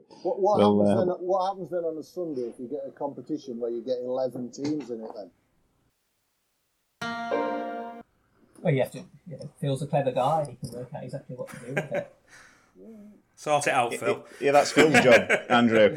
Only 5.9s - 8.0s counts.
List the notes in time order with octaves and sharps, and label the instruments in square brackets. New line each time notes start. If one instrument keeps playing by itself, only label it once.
[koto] A#3
[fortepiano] D4 A#4 C5